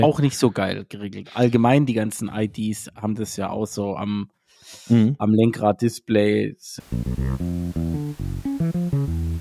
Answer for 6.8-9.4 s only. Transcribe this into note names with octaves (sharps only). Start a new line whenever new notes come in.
A#1
B1
C2
F2
E2
D3
F#1
C#4
E3
F3
C#3
E2